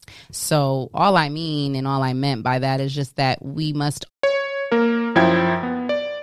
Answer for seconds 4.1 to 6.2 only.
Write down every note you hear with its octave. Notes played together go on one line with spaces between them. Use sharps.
C#5
A#3 A#4
F#2 F3 E4 G5 G#6
B3
D5